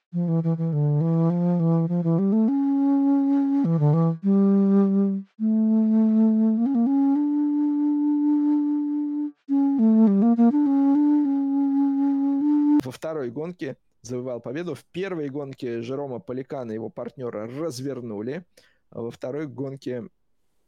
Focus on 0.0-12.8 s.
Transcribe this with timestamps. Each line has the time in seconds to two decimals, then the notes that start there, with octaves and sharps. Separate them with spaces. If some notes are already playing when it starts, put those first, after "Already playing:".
0.13 F3
0.28 E3
0.44 E3
0.58 E3
0.73 D3
1.01 E3
1.30 F3
1.60 E3
1.88 F3
2.04 E3
2.19 G3
2.32 A3
2.48 C#4
3.65 E3
3.79 D3
3.93 E3
4.23 G3
5.39 A3
6.57 A#3
6.66 C#4
6.75 A#3
6.86 C#4
7.16 D4
9.49 C#4
9.79 A3
10.07 G3
10.22 A#3
10.37 A#3
10.52 D4
10.66 C#4
10.95 D4
11.25 C#4
12.41 D4